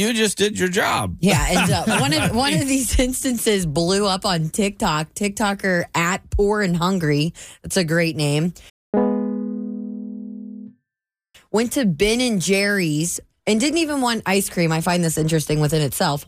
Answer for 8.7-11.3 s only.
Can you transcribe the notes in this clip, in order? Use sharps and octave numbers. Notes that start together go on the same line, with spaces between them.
G#3 B3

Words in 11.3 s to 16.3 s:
Went to Ben and Jerry's and didn't even want ice cream. I find this interesting within itself.